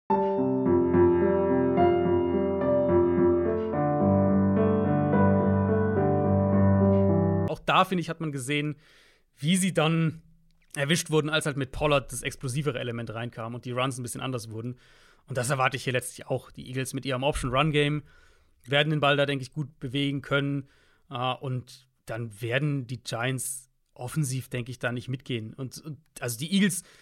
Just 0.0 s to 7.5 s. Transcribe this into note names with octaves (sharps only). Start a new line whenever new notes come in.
G3 A5
C3
F2
F2
G3
C3
F2 F5
F2
G3
C3 D5
F2
F2
A3
D3
G2
G2
A3
D3
G2 B4
G2
A3
D3 G4
G2
G2
G3
E3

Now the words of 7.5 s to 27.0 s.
auch da, finde ich, hat man gesehen, wie sie dann erwischt wurden, als halt mit Pollard das explosivere Element reinkam und die Runs ein bisschen anders wurden. Und das erwarte ich hier letztlich auch. Die Eagles mit ihrem Option-Run-Game werden den Ball da, denke ich, gut bewegen können. Uh, und dann werden die Giants offensiv, denke ich, da nicht mitgehen. Und, und, also die Eagles,